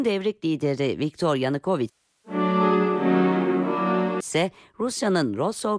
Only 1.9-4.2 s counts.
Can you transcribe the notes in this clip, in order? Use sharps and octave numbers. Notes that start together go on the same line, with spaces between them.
F#3 A3 D4
G#4
D#3 F#3 A#3 C#4 G4
F4
F#3 A#3 D4 E4